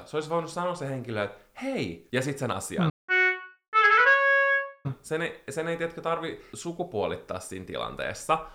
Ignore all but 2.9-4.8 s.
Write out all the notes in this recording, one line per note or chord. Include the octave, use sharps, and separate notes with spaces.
F#4
A4
G#4
A4
B4
C#5